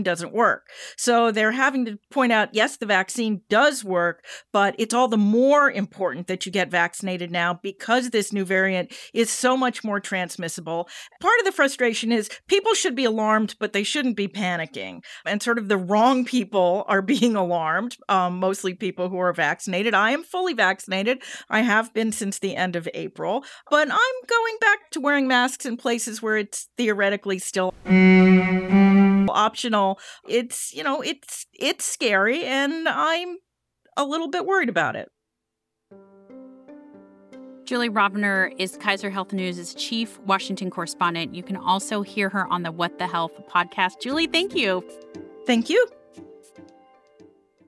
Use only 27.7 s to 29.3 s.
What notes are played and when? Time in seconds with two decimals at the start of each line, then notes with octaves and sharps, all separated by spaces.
27.87 F#3
28.69 G3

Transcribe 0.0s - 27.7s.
doesn't work? So they're having to point out, yes, the vaccine does work, but it's all the more important that you get vaccinated now because this new variant is so much more transmissible. Part of the frustration is people should be alarmed, but they shouldn't be panicking. And sort of the wrong wrong people are being alarmed, um, mostly people who are vaccinated. I am fully vaccinated. I have been since the end of April, but I'm going back to wearing masks in places where it's theoretically still